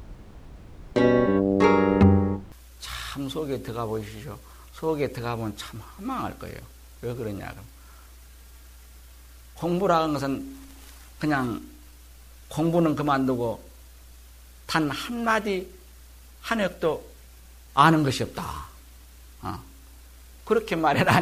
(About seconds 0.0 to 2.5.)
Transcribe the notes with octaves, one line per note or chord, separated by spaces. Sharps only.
B2 G3 C#4
G2
F#3 G#4 A#4
F#2 G3